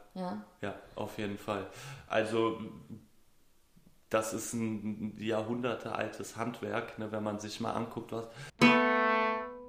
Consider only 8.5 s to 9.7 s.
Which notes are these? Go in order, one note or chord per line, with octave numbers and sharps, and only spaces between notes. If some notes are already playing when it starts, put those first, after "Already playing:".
A3 B3